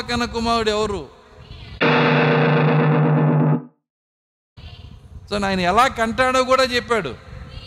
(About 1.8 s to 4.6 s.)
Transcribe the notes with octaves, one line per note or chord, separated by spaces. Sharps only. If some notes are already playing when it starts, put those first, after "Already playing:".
D3 D#3 B3 D4 A#4 B4